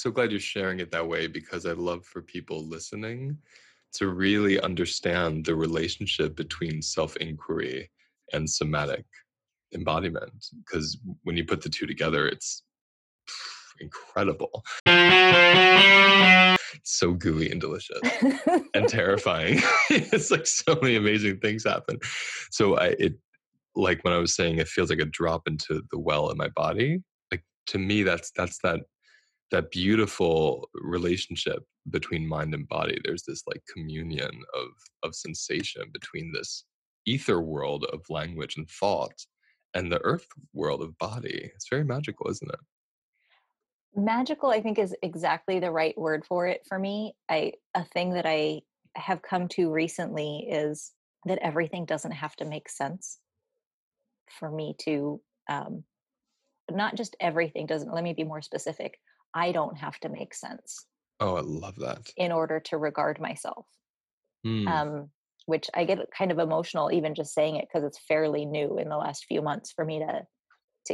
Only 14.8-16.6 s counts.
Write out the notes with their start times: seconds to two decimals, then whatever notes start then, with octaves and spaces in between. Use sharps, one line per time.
14.87 F3
15.10 F#3
15.32 F3
15.54 F#3
15.76 G3
16.21 F#3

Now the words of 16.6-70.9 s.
It's so gooey and delicious and terrifying. it's like so many amazing things happen. So I, it, like when I was saying, it feels like a drop into the well in my body. Like to me, that's that's that that beautiful relationship between mind and body. There's this like communion of of sensation between this ether world of language and thought and the earth world of body. It's very magical, isn't it? magical i think is exactly the right word for it for me i a thing that i have come to recently is that everything doesn't have to make sense for me to um not just everything doesn't let me be more specific i don't have to make sense oh i love that in order to regard myself Hmm. um which i get kind of emotional even just saying it because it's fairly new in the last few months for me to to